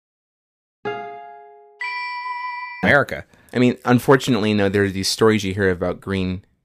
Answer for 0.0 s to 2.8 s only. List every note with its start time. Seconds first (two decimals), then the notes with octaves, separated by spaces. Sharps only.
0.85 G#4 F5
1.81 B5 B6 D7